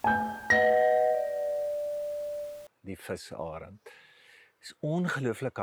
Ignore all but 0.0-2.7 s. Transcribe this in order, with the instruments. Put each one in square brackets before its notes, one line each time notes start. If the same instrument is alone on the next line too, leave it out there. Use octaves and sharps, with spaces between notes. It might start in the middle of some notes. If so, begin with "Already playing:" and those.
[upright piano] G#5 G6
[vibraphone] B4 D#5 F#5 [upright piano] A#6
[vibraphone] D5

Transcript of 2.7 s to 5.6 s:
die visarend. Is ongelooflik